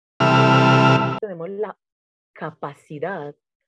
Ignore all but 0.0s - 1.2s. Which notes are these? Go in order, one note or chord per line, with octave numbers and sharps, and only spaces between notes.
C3 E3 G3 A4 E5 F6